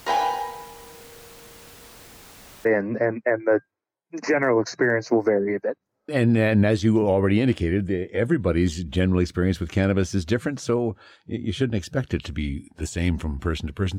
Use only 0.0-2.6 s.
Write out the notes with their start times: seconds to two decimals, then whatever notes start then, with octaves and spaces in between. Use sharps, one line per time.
0.06 A#4 B4 G5 G#5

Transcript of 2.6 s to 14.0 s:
in and and the general experience will vary a bit and and as you already indicated, the, everybody's general experience with cannabis is different, so you shouldn't expect it to be the same from person to person.